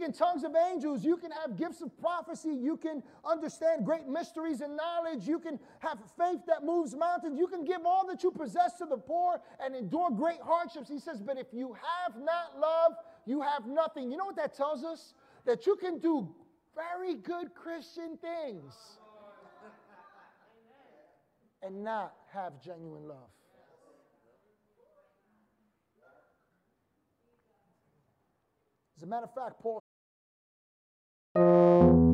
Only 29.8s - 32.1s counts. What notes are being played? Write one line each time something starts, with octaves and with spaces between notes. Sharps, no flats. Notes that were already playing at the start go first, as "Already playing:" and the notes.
F3 D#5
E2 B3